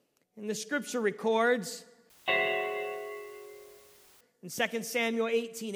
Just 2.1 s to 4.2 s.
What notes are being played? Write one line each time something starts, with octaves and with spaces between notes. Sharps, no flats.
F#4 G#4 C5 C#5 E5 F#5